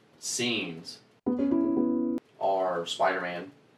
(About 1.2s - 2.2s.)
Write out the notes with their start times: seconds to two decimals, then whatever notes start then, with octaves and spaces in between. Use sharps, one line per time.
1.26 B3
1.39 C#4
1.51 E4
1.64 C#4
1.77 B3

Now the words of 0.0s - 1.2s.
scenes